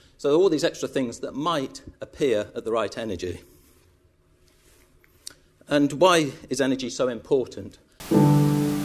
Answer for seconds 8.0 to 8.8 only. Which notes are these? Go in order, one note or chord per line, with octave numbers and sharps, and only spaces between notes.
D3 E3 G3 B3 D4